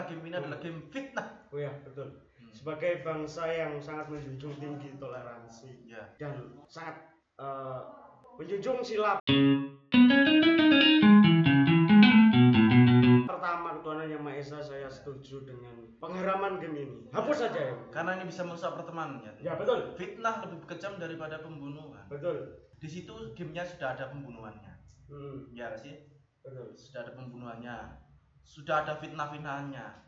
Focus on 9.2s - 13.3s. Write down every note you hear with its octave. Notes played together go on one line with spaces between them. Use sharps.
C#3
B3
C#4
D#4
E4
D#4
C#4
D#4
G#3
E3
C#3
E3
G#3
B3
A3
B2
A2
B2
B2
B2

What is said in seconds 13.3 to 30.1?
pertama ketuhanan yang Maha Esa, saya setuju dengan pengharaman game ini. Hapus saja ya. Karena ini bisa merusak pertemanan ya. Ya, betul. Fitnah lebih kejam daripada pembunuhan. Betul. Di situ gamenya sudah ada pembunuhannya. Hmm, Ya sih? Betul. Sudah ada pembunuhannya. Sudah ada fitnah-fitnahnya.